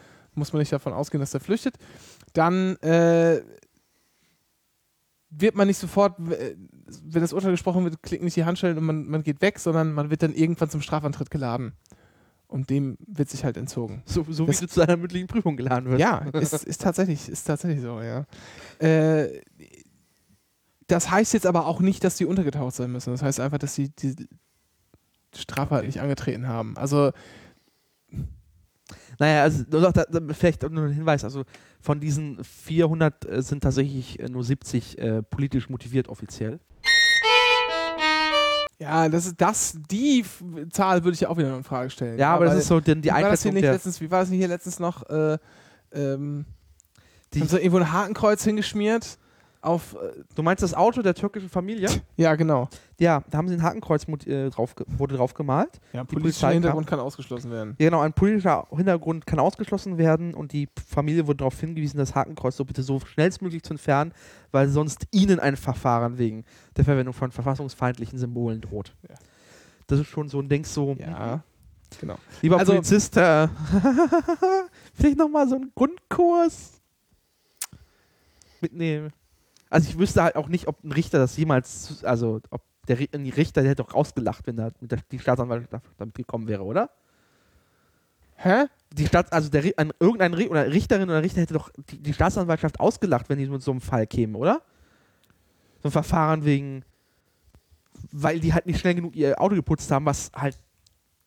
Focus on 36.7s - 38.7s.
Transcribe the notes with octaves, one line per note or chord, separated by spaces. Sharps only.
A#6 C7
A4 B4
E4
D#4
D5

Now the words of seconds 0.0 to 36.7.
muss man nicht davon ausgehen, dass er flüchtet. Dann äh, wird man nicht sofort, wenn das Urteil gesprochen wird, klicken nicht die Handschellen und man, man geht weg, sondern man wird dann irgendwann zum Strafantritt geladen. Und dem wird sich halt entzogen. So, so wie Das- du zu einer mündlichen Prüfung geladen wirst. Ja, ist, ist tatsächlich, ist tatsächlich so, ja. Äh, das heißt jetzt aber auch nicht, dass die untergetaucht sein müssen. Das heißt einfach, dass sie die Strafe halt nicht angetreten haben. Also, Naja, also da, vielleicht nur ein Hinweis, also von diesen 400 äh, sind tatsächlich äh, nur 70 äh, politisch motiviert offiziell.